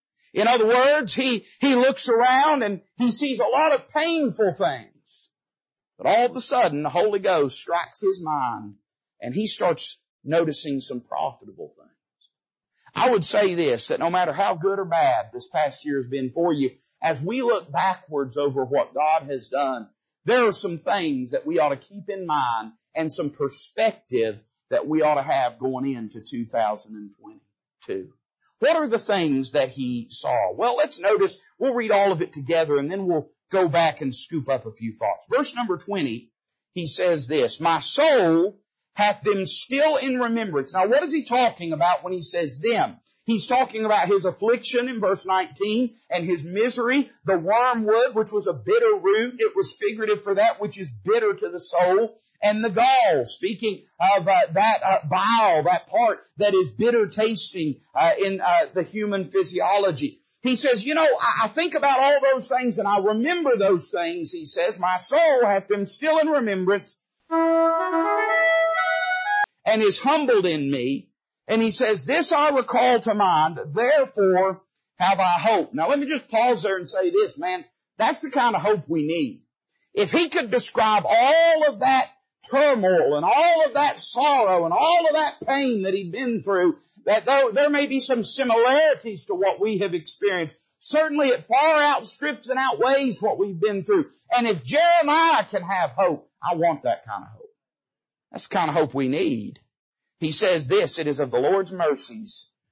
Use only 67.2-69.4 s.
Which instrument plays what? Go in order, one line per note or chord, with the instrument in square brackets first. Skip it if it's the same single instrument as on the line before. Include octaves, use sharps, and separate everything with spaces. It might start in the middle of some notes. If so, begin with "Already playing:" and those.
[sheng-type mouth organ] E4
F#4
E4
G#4
A4
E5
E5
F#5
F#5
G#5